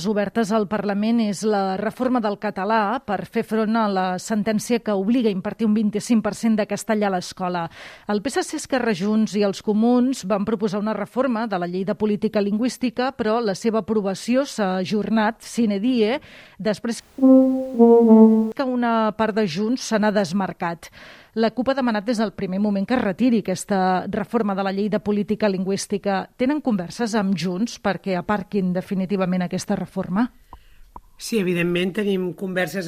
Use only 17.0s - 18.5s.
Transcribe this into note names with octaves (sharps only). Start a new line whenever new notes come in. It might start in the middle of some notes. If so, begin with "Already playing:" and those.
C4
A#3
A3